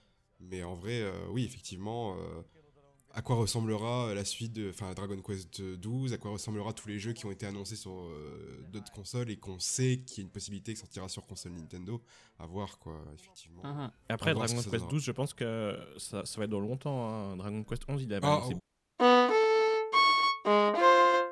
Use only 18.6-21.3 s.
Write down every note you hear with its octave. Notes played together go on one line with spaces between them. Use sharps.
B3
A4
C#6
G#3
F4 C5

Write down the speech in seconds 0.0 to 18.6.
mais en vrai, euh, oui, effectivement. Euh, à quoi ressemblera la suite de enfin Dragon Quest 12 à quoi ressemblera tous les jeux qui ont été annoncés sur euh, d'autres consoles et qu'on sait qu'il y a une possibilité que sortira sur console Nintendo à voir quoi effectivement. Après, On va voir Dragon Quest. 12, je pense que ça, ça va être dans longtemps. hein. Dragon Quest 11, il a Ah, c'est oh.